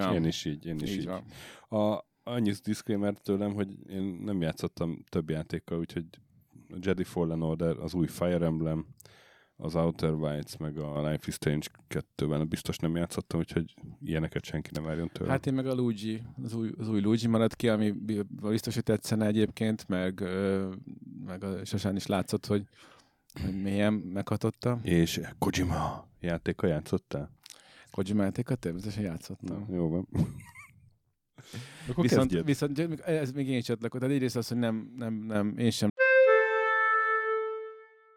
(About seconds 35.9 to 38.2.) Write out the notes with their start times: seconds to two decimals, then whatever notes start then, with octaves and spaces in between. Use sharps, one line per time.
36.00 C5
36.27 A4